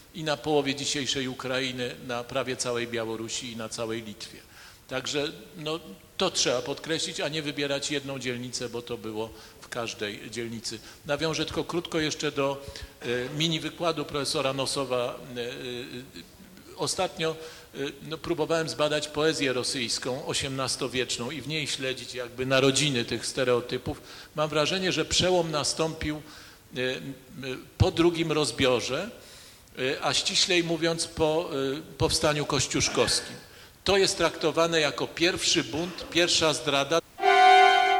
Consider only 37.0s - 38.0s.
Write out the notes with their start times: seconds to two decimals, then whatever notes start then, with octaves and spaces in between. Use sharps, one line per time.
37.21 F4 G4 F#5 G5 C6